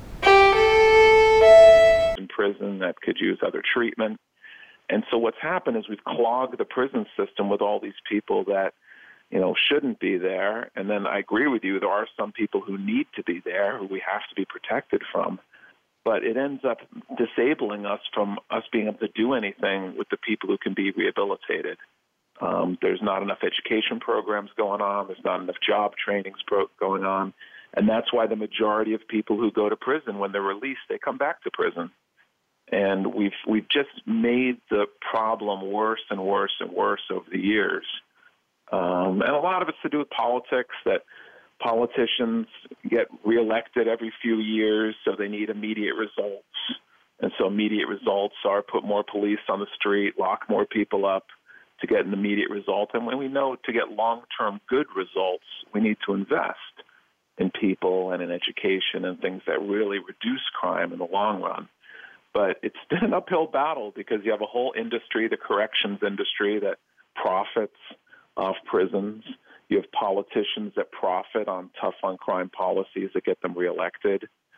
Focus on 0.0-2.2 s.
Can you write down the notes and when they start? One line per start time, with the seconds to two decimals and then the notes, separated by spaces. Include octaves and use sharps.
0.24 G4
0.54 A4
1.43 E5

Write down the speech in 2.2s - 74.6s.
in prison that could use other treatment. And so what's happened is we've clogged the prison system with all these people that, you know, shouldn't be there. And then I agree with you, there are some people who need to be there, who we have to be protected from. But it ends up disabling us from us being able to do anything with the people who can be rehabilitated. Um, there's not enough education programs going on. There's not enough job trainings pro- going on. And that's why the majority of people who go to prison, when they're released, they come back to prison and we've we've just made the problem worse and worse and worse over the years. Um, and a lot of it's to do with politics that politicians get reelected every few years, so they need immediate results. And so immediate results are put more police on the street, lock more people up to get an immediate result. And when we know to get long-term good results, we need to invest in people and in education and things that really reduce crime in the long run. But it's been an uphill battle because you have a whole industry, the corrections industry, that profits off prisons. You have politicians that profit on tough on crime policies that get them reelected.